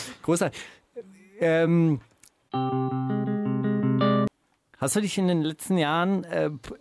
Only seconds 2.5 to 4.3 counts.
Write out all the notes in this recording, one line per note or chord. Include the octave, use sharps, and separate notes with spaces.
C3 G4
C3
C3
G#3
G#3
C3
G#3
C3
G#3 D5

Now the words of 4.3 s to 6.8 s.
hast du dich in den letzten Jahren, äh,